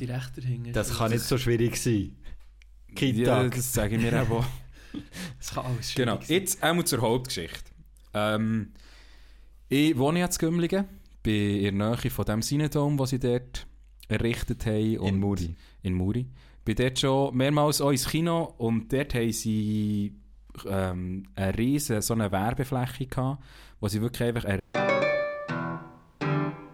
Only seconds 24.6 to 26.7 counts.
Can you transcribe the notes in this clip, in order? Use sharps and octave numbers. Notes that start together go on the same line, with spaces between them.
B2 G3 D5
C#5
D5
E2 B2
E2 D3 G3